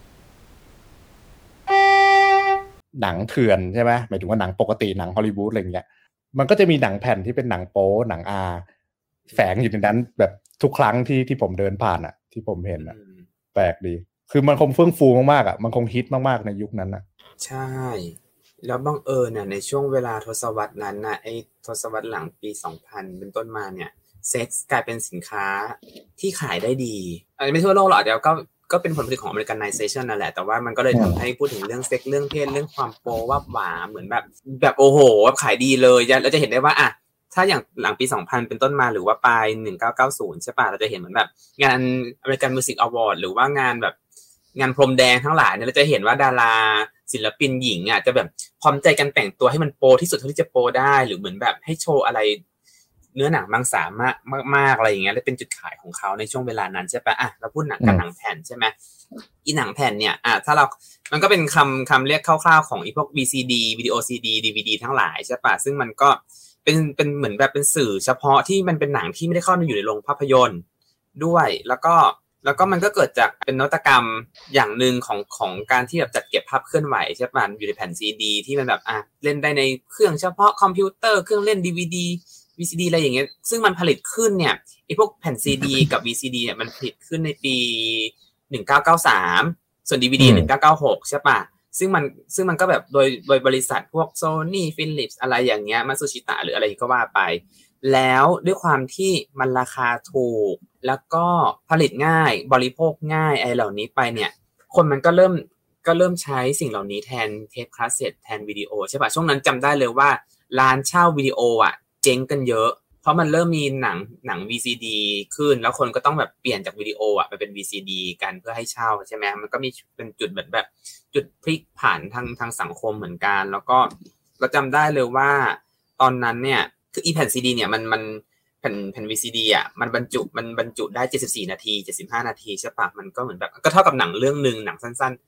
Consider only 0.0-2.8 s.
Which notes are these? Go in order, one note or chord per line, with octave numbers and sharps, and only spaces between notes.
G4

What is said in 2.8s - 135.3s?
หนังเถื่อนใช่ไหมหมายถึงว่าหนังปกติหนังฮอลลีวูดอะไรอย่างเงี้ยมันก็จะมีหนังแผ่นที่เป็นหนังโป๊หนังอาแฝงอยู่ในนั้น แบบทุกครั้งที่ที่ผมเดินผ่านอะที่ผมเห็นอะอืมแปลกดีคือมันคงเฟื่องฟูมากๆอะมันคงฮิตมากๆในยุคนั้นอะใช่แล้วบังเอิญเนี่ยในช่วงเวลาทศวรรษนั้นน่ะไอ้ทศวรรษหลังปี 2000 เป็นต้นมาเนี่ย เซ็กส์กลายเป็นสินค้าที่ขายได้ดีอาจจะไม่ทั่วโลกหรอกเดี๋ยวก็ ก็เป็นผลผลิตของ Americanization นั่นแหละ แต่ว่ามันก็เลยทำให้พูดถึงเรื่องเซ็กเรื่องเพศเรื่องความโปว่าหวาเหมือนแบบ แบบโอ้โหแบบขายดีเลยเราจะเห็นได้ว่าอะ ถ้าอย่างหลังปี 2000 เป็นต้นมาหรือว่าปลาย 1990 ใช่ป่ะ เราจะเห็นเหมือนแบบ งาน American Music Award หรือว่างานแบบ งานพรมแดงทั้งหลายเนี่ยเราจะเห็นว่าดาราศิลปินหญิงอะจะแบบพร้อมใจกันแต่งตัวให้มันโปที่สุดเท่าที่จะโปได้ หรือเหมือนแบบให้โชว์อะไรเนื้อหนังมังสามากมากๆอะไรอย่างเงี้ยและเป็นจุดขายของเขาในช่วงเวลานั้นใช่ปะอะเราพูดหนังกับหนังแผ่นใช่ไหมอีหนังแผ่นเนี่ยอะถ้าเรา มันก็เป็นคำคำเรียกคร่าวๆของอีพวก VCD วิดีโอ CD DVD ทั้งหลายใช่ปะซึ่งมันก็ เป็นเป็นเหมือนแบบเป็นสื่อเฉพาะที่มันเป็นหนังที่ไม่ได้เข้ามาอยู่ในโรงภาพยนตร์ด้วย แล้วก็แล้วก็มันก็เกิดจากเป็นนวัตกรรม อย่างหนึ่งของของการที่แบบจัดเก็บภาพเคลื่อนไหวใช่ปะอยู่ในแผ่นซีดี ที่มันแบบอะเล่นได้ในเครื่องเฉพาะคอมพิวเตอร์เครื่องเล่น DVD VCD อะไรอย่างเงี้ย ซึ่งมันผลิตขึ้นเนี่ย ไอ้พวกแผ่น CD กับ VCD เนี่ยมันผลิตขึ้นในปี 1993 ส่วน DVD อืม1996 ใช่ปะ ซึ่งมัน ซึ่งมันก็แบบโดยโดยบริษัทพวก Sony Philips อะไรอย่างเงี้ยมาซูชิตะหรืออะไรก็ว่าไป แล้วด้วยความที่มันราคาถูกแล้วก็ผลิตง่ายบริโภคง่ายไอ้เหล่านี้ไปเนี่ยคนมันก็เริ่มก็เริ่มใช้สิ่งเหล่านี้แทนเทปคาสเซ็ตแทนวิดีโอใช่ปะช่วงนั้นจำได้เลยว่าร้านเช่าวิดีโออะ เจ๊งกันเยอะ เพราะมันเริ่มมีหนังหนัง VCD ขึ้น แล้วคนก็ต้องแบบเปลี่ยนจากวิดีโออะไปเป็น VCD กันเพื่อให้เช่าใช่ไหมมันก็มีเป็นจุดแบบแบบจุดพลิกผ่านทางทางสังคมเหมือนกัน แล้วก็เราจำได้เลยว่าตอนนั้นเนี่ยคืออีแผ่นซีดีเนี่ยมันมัน แผ่นแผ่น VCD อะมันบรรจุมันบรรจุได้ 74 นาที 75 นาทีใช่ปะมันก็เหมือนแบบก็เท่ากับหนังเรื่องหนึ่งหนังสั้น